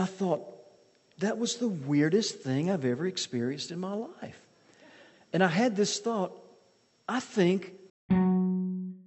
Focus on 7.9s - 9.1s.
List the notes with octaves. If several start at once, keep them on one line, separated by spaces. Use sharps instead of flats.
F#3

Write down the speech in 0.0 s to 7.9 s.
I thought, that was the weirdest thing I've ever experienced in my life. And I had this thought, I think